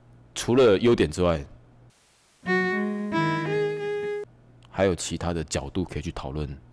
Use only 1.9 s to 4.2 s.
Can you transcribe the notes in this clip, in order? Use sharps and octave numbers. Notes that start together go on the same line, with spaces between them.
F#3 F#4
G#3
D#3 E4
G#4
G#4